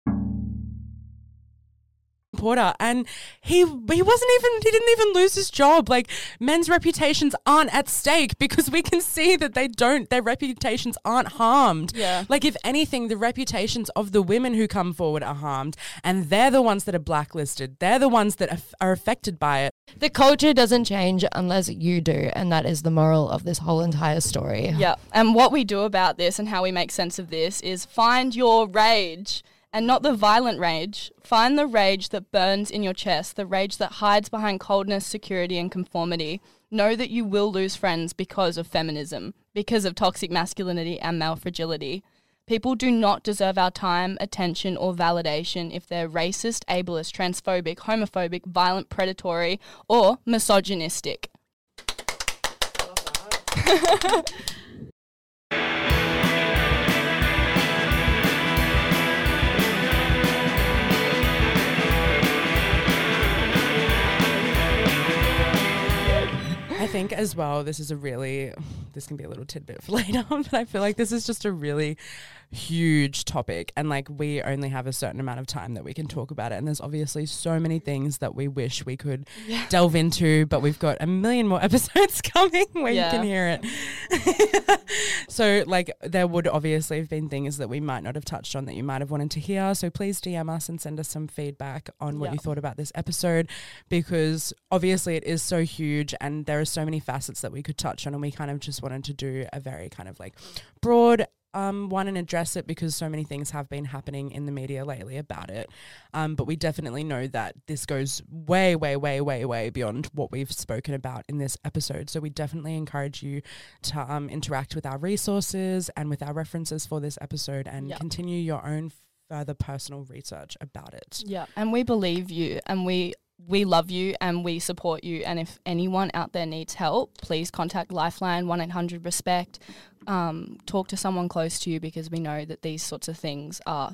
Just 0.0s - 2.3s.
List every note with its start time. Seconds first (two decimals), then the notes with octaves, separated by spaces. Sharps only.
0.07 D1 G3 A3 C#4